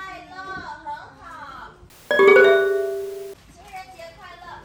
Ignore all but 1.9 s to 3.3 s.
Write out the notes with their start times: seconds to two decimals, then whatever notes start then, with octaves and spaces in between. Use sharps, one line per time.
2.11 D5
2.19 G4
2.27 G#4
2.36 C5
2.44 E5